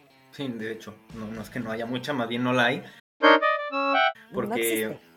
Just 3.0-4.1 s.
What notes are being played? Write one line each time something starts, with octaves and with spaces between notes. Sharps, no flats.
D4 D#4 A#4 C#5 C6 G6
D5 D#5
D5
C#4 E6
E5 F#5 G5